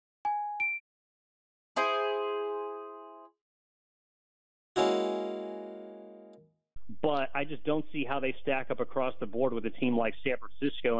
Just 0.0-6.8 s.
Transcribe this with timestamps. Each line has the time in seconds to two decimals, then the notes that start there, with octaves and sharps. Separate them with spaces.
0.25 G#5
0.60 D7
1.76 E4 G#4 C5
4.76 G#3 A#3 C#4 E4 F#4